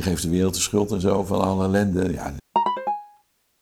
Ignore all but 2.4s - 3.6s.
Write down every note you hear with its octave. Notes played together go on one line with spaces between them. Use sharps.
A#5
B5
C5
G#5